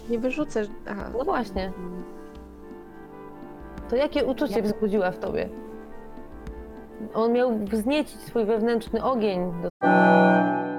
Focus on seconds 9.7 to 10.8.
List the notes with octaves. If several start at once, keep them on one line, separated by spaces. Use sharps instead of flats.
B2 E3 F#3 D4 G5 G#5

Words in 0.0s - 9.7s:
nie wyrzucę. Aha. No właśnie. To jakie uczucie Jak- wzbudziła w tobie? On miał wzniecić swój wewnętrzny ogień do